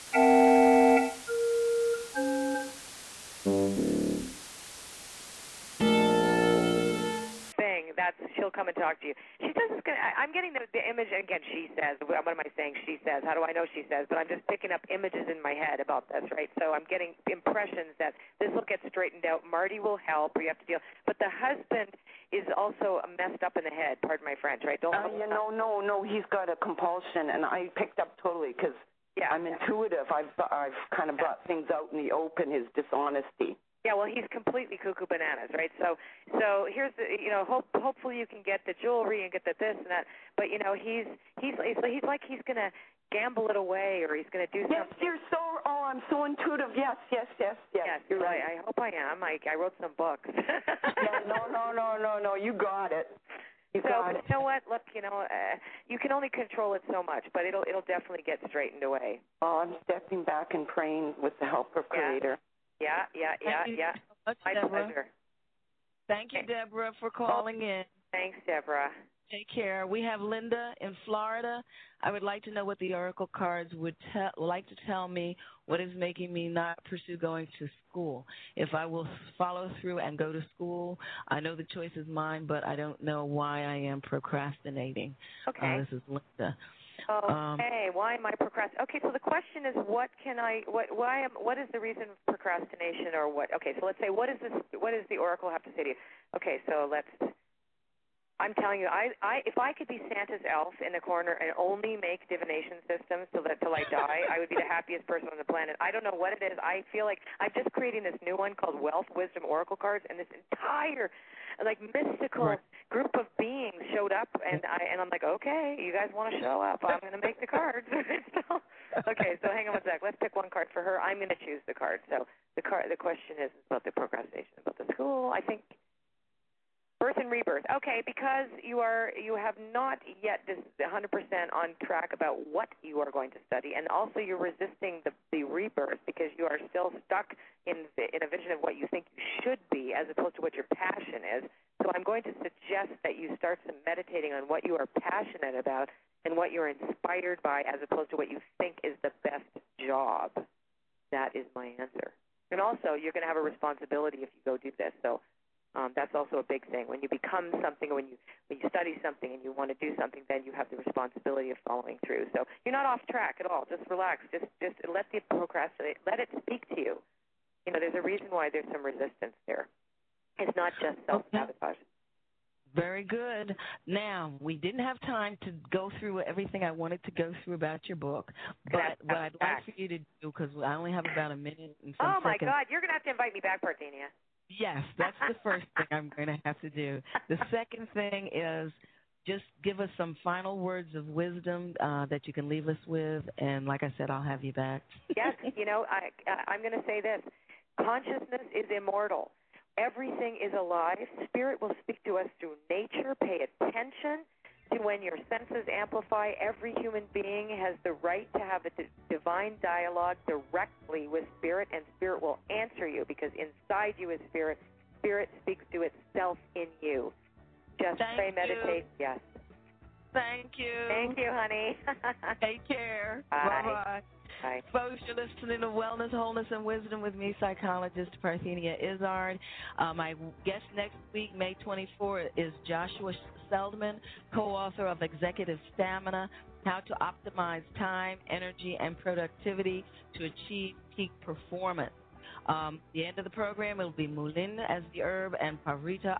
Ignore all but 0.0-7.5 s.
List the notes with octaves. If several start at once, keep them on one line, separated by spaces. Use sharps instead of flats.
C4 A#4 E5 F#5 G5 A5
A#4
C#4 C5
G2
D1
A#1 A3 A4 A#4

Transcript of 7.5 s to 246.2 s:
thing, that's she'll come and talk to you. She says it's gonna. I, I'm getting the, the image again. She says. What am I saying? She says. How do I know she says? But I'm just picking up images in my head about this, right? So I'm getting impressions that this will get straightened out. Marty will help. Or you have to deal. But the husband is also messed up in the head. Pardon my French, right? Don't. Uh, you know, no, no, he's got a compulsion, and I picked up totally because yeah. I'm intuitive. I've I've kind of brought things out in the open. His dishonesty. Yeah, well, he's completely cuckoo bananas, right? So, so here's the, you know, hope hopefully you can get the jewelry and get the this and that, but you know, he's he's he's, he's like he's gonna gamble it away or he's gonna do something. Yes, you're so. Oh, I'm so intuitive. Yes, yes, yes, yes. Yes, you're right. I, I hope I am. I I wrote some books. no, no, no, no, no, no. You got it. You so, got it. you know what? Look, you know, uh, you can only control it so much, but it'll it'll definitely get straightened away. Oh, I'm stepping back and praying with the help of Yeah. Creator. Yeah, yeah, yeah, Thank you yeah. so much, My Deborah. pleasure. Thank you, Deborah, for calling in. Thanks, Deborah. Take care. We have Linda in Florida. I would like to know what the oracle cards would tell, like to tell me what is making me not pursue going to school. If I will follow through and go to school, I know the choice is mine, but I don't know why I am procrastinating. Okay. Uh, this is Linda. Okay, Um, why am I procrastinating? Okay, so the question is, what can I? What? Why am? What is the reason of procrastination, or what? Okay, so let's say, what is this? What does the oracle have to say to you? Okay, so let's. I'm telling you, I, I, if I could be Santa's elf in the corner and only make divination systems that till I die, I would be the happiest person on the planet. I don't know what it is. I feel like I'm just creating this new one called Wealth Wisdom Oracle cards, and this entire, like mystical Right. group of beings showed up, and I, and I'm like, okay, you guys want to show up? I'm going to make the cards. so, okay, so hang on one sec. Let's pick one card for her. I'm going to choose the card. So the card, the question is about the procrastination, about the school. I think Birth and rebirth. Okay, because you are you have not yet this 100% on track about what you are going to study, and also you're resisting the the rebirth because you are still stuck in in a vision of what you think you should be, as opposed to what your passion is. So I'm going to suggest that you start some meditating on what you are passionate about and what you're inspired by, as opposed to what you think is the best job. That is my answer. And also, you're going to have a responsibility if you go do this. So um, that's also a big thing. When you become something, or when you when you study something and you want to do something, then you have the responsibility of following through. So you're not off track at all. Just relax. Just just let the procrastinate. Let it speak to you. You know, there's a reason why there's some resistance there. It's not just self sabotage. Very good. Now, we didn't have time to go through everything I wanted to go through about your book, but what I'd like for you to do, because I only have about a minute and some Oh my seconds. God, you're gonna have to invite me back, Parthenia. Yes, that's the first thing I'm going to have to do. The second thing is just give us some final words of wisdom uh, that you can leave us with, and like I said, I'll have you back. yes, you know, I, I'm going to say this: consciousness is immortal. Everything is alive. Spirit will speak to us through nature. Pay attention to when your senses amplify. Every human being has the right to have a d- divine dialogue directly with Spirit, and Spirit will answer you because inside you is Spirit. Spirit speaks to itself in you. Just Thank pray, you. meditate. Yes. Thank you. Thank you, honey. Take care. Bye. Bye-bye. Bye. Folks, you're listening to Wellness, Wholeness, and Wisdom with me, psychologist Parthenia Izzard. Uh, my guest next week, May 24th, is Joshua Seldman, co-author of Executive Stamina, How to Optimize Time, Energy, and Productivity to Achieve Peak Performance. Um, the end of the program, will be Mullein as the herb and Parivrtta